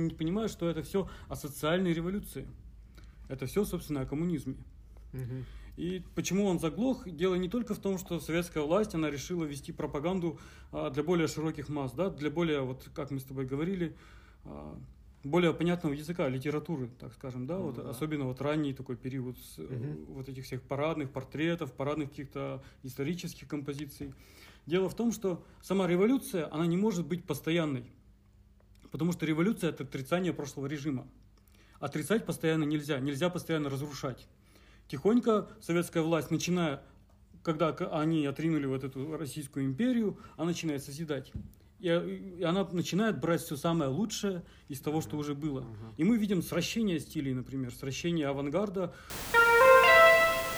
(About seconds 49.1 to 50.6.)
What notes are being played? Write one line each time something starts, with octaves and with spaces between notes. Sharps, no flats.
A#4
C5
F5
E5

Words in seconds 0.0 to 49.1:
не понимают, что это все о социальной революции. Это все, собственно, о коммунизме. Мгм. И почему он заглох? Дело не только в том, что советская власть, она решила вести пропаганду а, для более широких масс, да, для более, вот как мы с тобой говорили, а, более понятного языка, литературы, так скажем, да, вот да. особенно вот ранний такой период с, Мгм. вот этих всех парадных портретов, парадных каких-то исторических композиций. Дело в том, что сама революция, она не может быть постоянной, потому что революция это отрицание прошлого режима. Отрицать постоянно нельзя, нельзя постоянно разрушать. Тихонько советская власть, начиная, когда они отринули вот эту Российскую империю, она начинает созидать. И, и она начинает брать все самое лучшее из того, что уже было. И мы видим сращение стилей, например, сращение авангарда